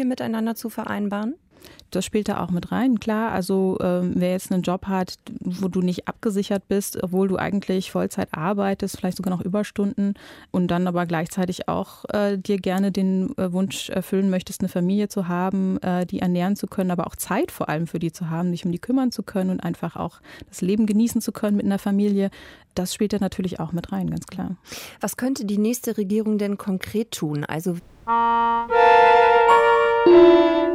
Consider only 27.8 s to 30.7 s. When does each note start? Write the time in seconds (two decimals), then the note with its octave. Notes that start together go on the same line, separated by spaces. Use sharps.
28.08 A#3
28.72 A#4 B4 F5 A5
29.49 D5 A#5 C#6
30.06 D4 E4 F4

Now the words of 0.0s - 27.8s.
miteinander zu vereinbaren? Das spielt da auch mit rein, klar. Also ähm, wer jetzt einen Job hat, wo du nicht abgesichert bist, obwohl du eigentlich Vollzeit arbeitest, vielleicht sogar noch Überstunden und dann aber gleichzeitig auch äh, dir gerne den äh, Wunsch erfüllen möchtest, eine Familie zu haben, äh, die ernähren zu können, aber auch Zeit vor allem für die zu haben, dich um die kümmern zu können und einfach auch das Leben genießen zu können mit einer Familie, das spielt da natürlich auch mit rein, ganz klar. Was könnte die nächste Regierung denn konkret tun? Also